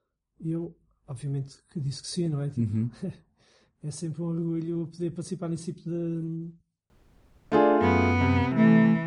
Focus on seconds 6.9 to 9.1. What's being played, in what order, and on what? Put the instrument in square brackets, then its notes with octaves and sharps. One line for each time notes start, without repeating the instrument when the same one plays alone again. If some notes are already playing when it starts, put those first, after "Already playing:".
[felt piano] A3 F4 G#4 [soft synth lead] D4
[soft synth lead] F#2 [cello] B3
[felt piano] C3
[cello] E3 [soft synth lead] A3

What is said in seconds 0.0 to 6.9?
E eu, obviamente, que disse que sim, não é? Tipo, é sempre um orgulho poder participar nesse tipo de,